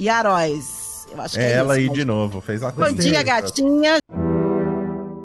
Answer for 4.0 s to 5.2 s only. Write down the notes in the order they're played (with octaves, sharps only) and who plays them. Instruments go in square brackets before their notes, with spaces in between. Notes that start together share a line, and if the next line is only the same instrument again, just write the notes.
[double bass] E2 G3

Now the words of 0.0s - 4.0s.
E Aróis. Eu acho que É é, ela aí de novo, fez a Bom dia, gatinha.